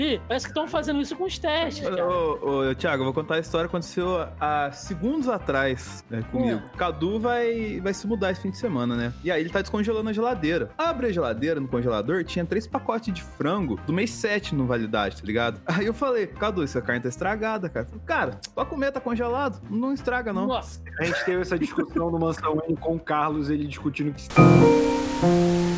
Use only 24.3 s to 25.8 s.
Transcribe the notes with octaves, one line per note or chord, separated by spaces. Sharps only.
F1 D#3 F3 D#6 D7
C4 D4 A#4 A#5
F3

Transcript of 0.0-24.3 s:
ali. Parece que estão fazendo isso com os testes testes, cara. Ô, ô, Thiago, eu vou contar a história que aconteceu há segundos atrás né, comigo. Hum. Cadu vai, vai se mudar esse fim de semana, né? E aí ele tá descongelando a geladeira. Abre a geladeira no congelador, tinha três pacotes de frango do mês 7 no validade, tá ligado? Aí eu falei, Cadu, essa carne tá estragada, cara. Cara, pode comer, tá congelado. Não estraga, não. Nossa. A gente teve essa discussão no Mansão N com o Carlos, ele discutindo que se